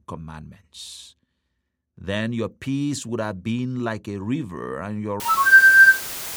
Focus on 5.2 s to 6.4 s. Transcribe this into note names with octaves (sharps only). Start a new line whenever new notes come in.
A#5
E6
C#6
G6